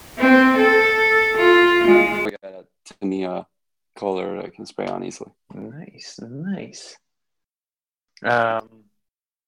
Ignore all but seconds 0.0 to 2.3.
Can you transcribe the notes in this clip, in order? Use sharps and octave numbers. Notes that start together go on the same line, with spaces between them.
C4
A4
F4
G#3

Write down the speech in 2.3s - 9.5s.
we got a Tamiya color that I can spray on easily. Nice, nice. Um,